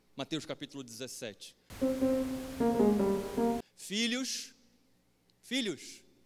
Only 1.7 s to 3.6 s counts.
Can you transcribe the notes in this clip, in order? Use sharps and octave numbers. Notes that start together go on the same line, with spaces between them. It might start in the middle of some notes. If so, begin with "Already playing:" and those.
C4
C4
A#3
A#3
G#3
G3
A#3